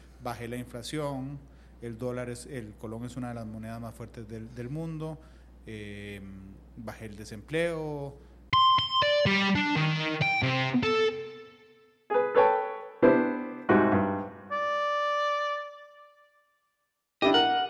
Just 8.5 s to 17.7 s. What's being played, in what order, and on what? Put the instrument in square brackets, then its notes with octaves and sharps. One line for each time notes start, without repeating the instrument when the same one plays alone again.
[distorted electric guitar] C6
C6
D5
G3
D4
D#3
G5
C3
A4
[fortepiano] G#4 B4
A4 B4 C#5 G5 A5
B3 D4 E4 G4 B4 C5
C2 G#2 D#4 F#4 G4 F#6
G2
[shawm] D5
[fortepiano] D4 E4 G4 [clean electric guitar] D#5
[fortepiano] A#4 [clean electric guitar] F#5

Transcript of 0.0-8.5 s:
baje la inflación, el dólar es, el colón es una de las monedas más fuertes del, del mundo, eh, bajé el desempleo,